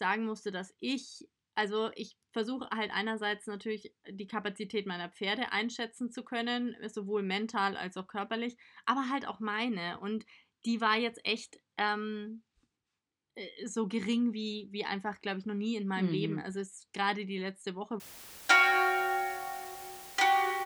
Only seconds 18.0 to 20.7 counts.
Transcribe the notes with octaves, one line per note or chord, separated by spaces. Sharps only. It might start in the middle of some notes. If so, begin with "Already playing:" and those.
F#4 C#5 F5 G5
F#4 G4